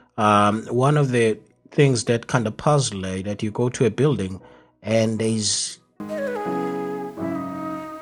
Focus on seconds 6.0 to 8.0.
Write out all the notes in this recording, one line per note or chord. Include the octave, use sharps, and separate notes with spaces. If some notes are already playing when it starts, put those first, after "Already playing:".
Already playing: G#2 D#3 G#3
D#5
C#5
B4
G#4
C#3 F#3 B3 E4
G#1 F#2 C#3 E4
D#4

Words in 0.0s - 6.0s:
um, one of the things that kind of puzzle her that you go to a building and there's